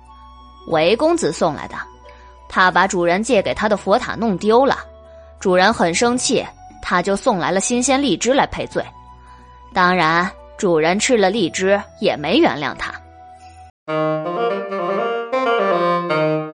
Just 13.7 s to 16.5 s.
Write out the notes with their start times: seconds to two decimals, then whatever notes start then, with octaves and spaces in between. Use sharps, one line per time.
13.88 D#3
14.25 F3
14.37 A#3
14.50 G3
14.70 G3
14.79 F3
14.89 G3
14.98 A#3
15.32 C4
15.46 A#3
15.59 G3
15.72 F3
16.09 D#3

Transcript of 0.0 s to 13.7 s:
韦公子送来的，他把主人借给他的佛塔弄丢了，主人很生气，他就送来了新鲜荔枝来赔罪。当然，主人吃了荔枝也没原谅他。